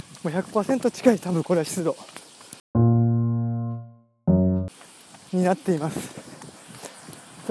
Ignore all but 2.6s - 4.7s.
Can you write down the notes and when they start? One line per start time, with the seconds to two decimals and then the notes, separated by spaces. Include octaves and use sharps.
2.75 A#2
4.28 F#2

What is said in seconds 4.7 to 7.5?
になっています。